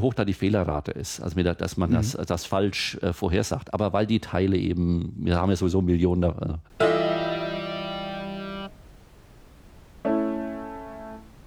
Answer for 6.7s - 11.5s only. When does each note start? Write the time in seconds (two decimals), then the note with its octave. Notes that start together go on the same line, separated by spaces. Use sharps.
6.80 E3 G3 F4 G4 A4 D#5 E5 G#5
10.05 A3 C#4 E4